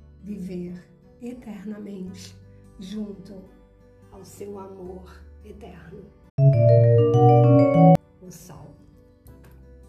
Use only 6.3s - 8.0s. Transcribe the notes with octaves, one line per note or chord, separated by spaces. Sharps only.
C#3 E5
A#2 D5
A#4
A#4
D4
B2 F#5
D5
C#4
C#5
E3 F#5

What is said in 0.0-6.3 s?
viver eternamente junto ao seu amor eterno,